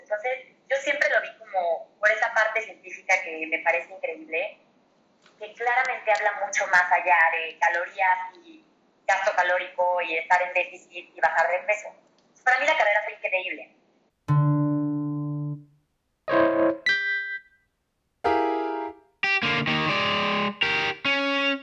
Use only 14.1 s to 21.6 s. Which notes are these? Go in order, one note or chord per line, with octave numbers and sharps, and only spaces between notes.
D3
E4 C5 C#5 D#5
G6 B6
E4 G4 G#4 A#4 F5
G4
D3 A#3
D#3 A#3
G#3 D5
G4 A#4
C#4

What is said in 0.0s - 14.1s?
Entonces, yo siempre lo vi como por esa parte científica que me parece increíble, que claramente habla mucho más allá de calorías y gasto calórico y estar en déficit y bajar de peso. Para mí la carrera fue increíble.